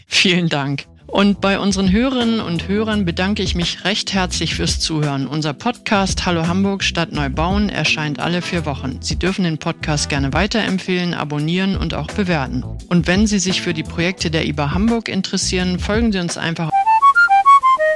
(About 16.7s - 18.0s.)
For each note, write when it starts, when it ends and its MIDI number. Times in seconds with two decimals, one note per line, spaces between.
16.72 16.84 79
16.85 16.98 81
17.01 17.10 85
17.15 17.28 89
17.29 17.40 79
17.45 17.57 85
17.63 17.77 84
17.78 17.92 75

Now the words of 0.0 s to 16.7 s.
Vielen Dank. Und bei unseren Hörerinnen und Hörern bedanke ich mich recht herzlich fürs Zuhören. Unser Podcast Hallo Hamburg Stadt Neubauen erscheint alle vier Wochen. Sie dürfen den Podcast gerne weiterempfehlen, abonnieren und auch bewerten. Und wenn Sie sich für die Projekte der IBA Hamburg interessieren, folgen Sie uns einfach